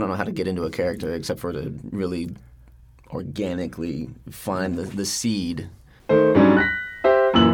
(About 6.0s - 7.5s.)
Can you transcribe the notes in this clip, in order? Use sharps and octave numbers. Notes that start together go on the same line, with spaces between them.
D#3 A3 C5
G#2 F#3 G3 C#4 D4
F#6 A#6 B6
G4 C5 E5
F#2 A#2 E3 E6 F#7